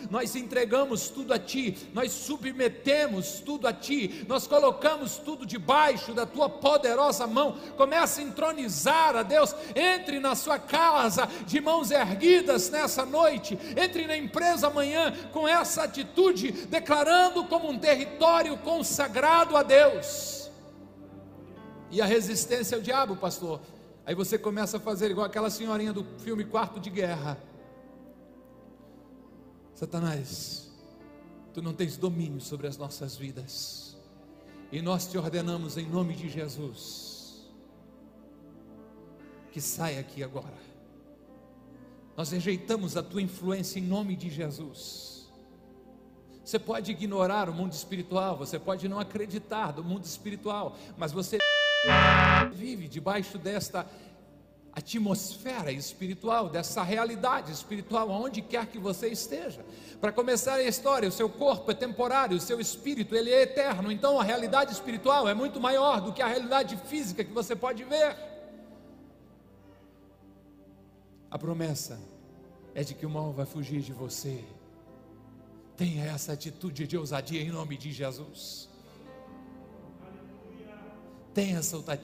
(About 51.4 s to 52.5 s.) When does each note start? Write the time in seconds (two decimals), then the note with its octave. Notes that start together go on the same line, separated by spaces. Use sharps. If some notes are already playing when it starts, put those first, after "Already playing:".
Already playing: D5
51.86 E2 D3 F#3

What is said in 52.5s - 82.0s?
vive debaixo desta atmosfera espiritual, dessa realidade espiritual, aonde quer que você esteja. Para começar a história, o seu corpo é temporário, o seu espírito ele é eterno. Então a realidade espiritual é muito maior do que a realidade física que você pode ver. A promessa é de que o mal vai fugir de você Tenha essa atitude de ousadia em nome de Jesus. Tenha essa,